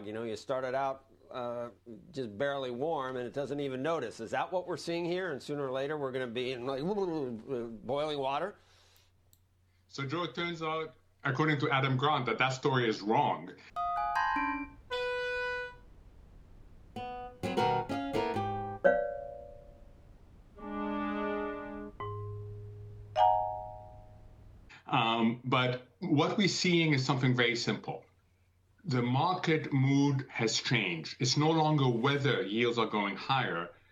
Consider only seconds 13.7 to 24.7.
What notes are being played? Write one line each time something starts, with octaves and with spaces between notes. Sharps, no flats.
F5 D#6
G#5 F#6
A5 B5 C6 G6 G#6 A#6
C#4 D4 D7
B4
B3
F#3 G3 B3 C4
B2 D#3 G3 F#4 A#4 B4
C#4 D#5 F5
A#3 B3 E4 A4 A#4
G#2 G4
B4 C#5 D5 F5
G#3 D4
G#2
D#5 F#5 G#5 A#5